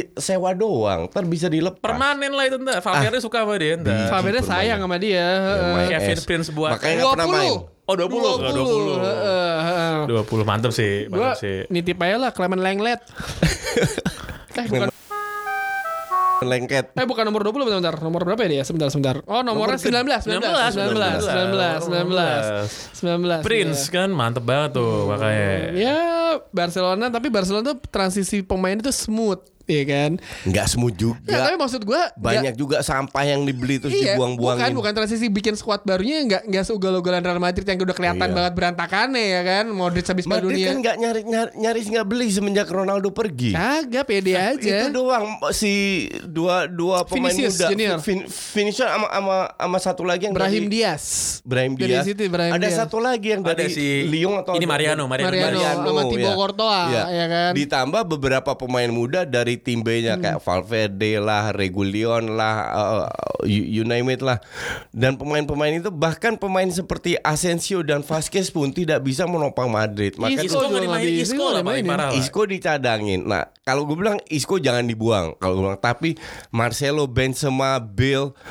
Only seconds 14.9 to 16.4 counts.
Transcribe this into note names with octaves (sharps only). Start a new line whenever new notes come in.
G#4
G5
E5
F#4